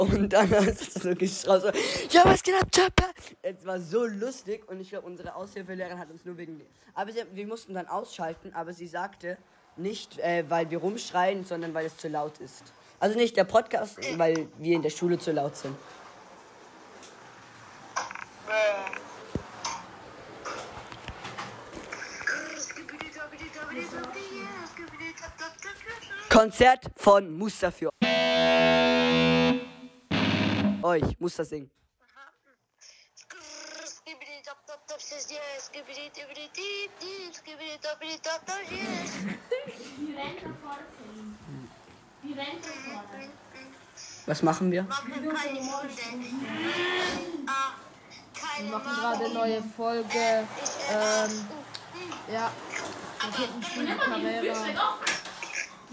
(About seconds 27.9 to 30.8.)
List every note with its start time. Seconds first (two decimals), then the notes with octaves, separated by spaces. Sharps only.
28.03 B3 E5
30.12 F2 G#2